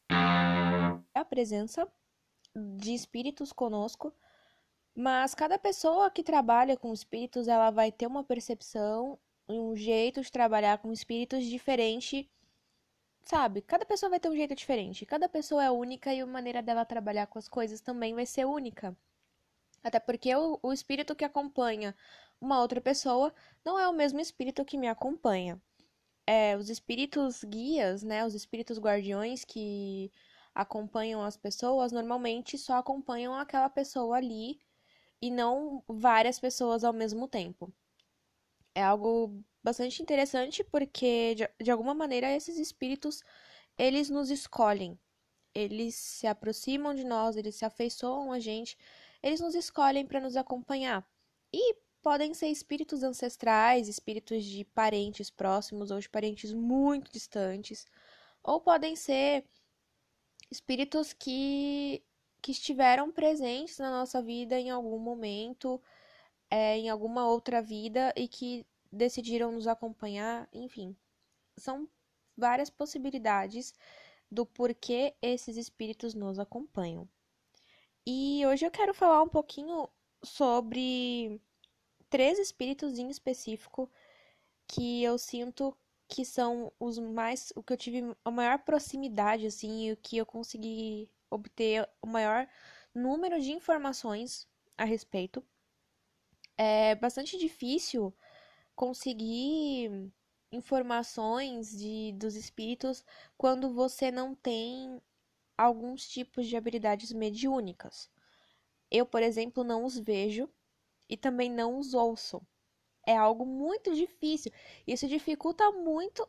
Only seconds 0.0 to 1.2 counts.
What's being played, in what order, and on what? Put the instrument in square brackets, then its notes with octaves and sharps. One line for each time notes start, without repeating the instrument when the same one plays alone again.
[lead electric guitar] F2